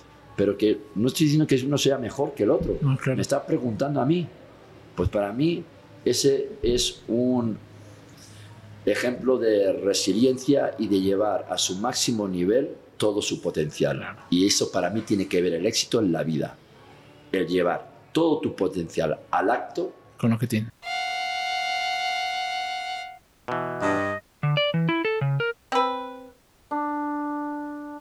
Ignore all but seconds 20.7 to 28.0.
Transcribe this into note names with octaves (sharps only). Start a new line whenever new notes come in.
F5 F#5
B2 E3
G2 D#5
D3
D5
E3
E4
A4
C#3
A#4
C4 B4
D4